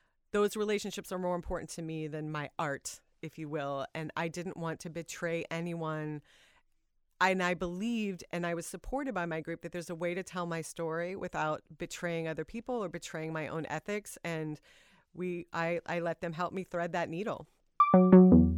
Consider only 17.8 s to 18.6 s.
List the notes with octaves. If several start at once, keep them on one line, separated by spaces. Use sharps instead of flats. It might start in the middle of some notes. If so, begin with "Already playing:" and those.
Already playing: D6
F#3
F#3
E2